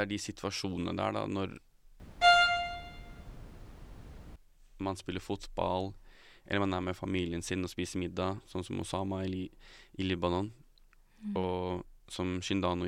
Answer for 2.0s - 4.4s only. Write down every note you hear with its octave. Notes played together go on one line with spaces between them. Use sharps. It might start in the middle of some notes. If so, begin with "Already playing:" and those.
F5